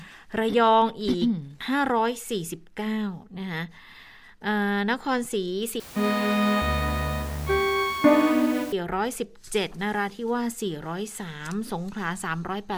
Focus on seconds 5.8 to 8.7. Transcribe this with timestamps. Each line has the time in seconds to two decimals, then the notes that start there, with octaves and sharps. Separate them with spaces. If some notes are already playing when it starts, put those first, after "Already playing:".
5.96 G#3 B3 D#5
6.62 D2
7.49 G4 C#6
8.04 B3 D4 D#4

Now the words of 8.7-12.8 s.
417 นราธิวาส 403 สงขลา